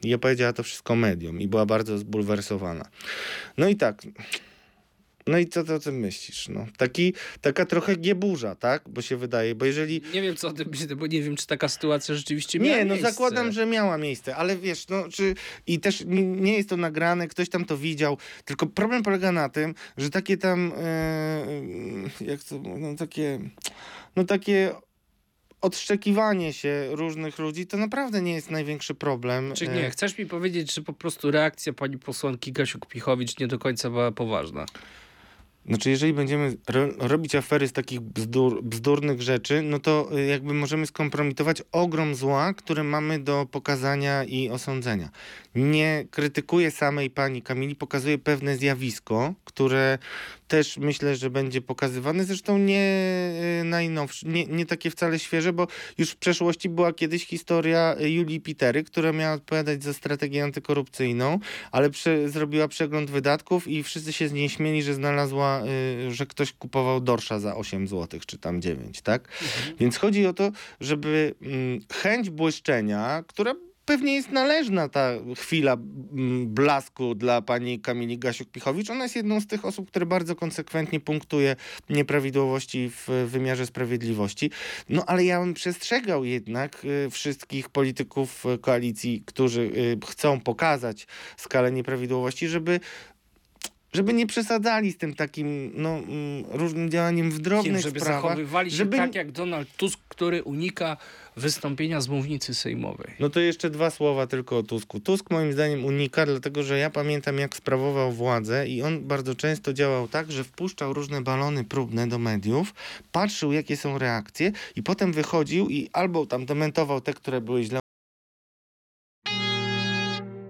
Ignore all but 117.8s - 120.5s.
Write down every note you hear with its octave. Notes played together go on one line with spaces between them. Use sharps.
A#2 G3 G#4